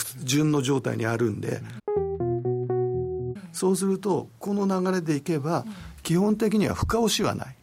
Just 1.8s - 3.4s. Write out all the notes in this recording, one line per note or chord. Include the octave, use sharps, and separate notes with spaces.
G#4
E2 G4
B2 F4
B2 F#4
B2 F#4
E2
B2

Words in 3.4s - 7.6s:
そうすると、この流れでいけば、基本的には深押しはない。